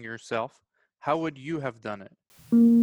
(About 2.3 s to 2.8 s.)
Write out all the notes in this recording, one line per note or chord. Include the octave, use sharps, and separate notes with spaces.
A#3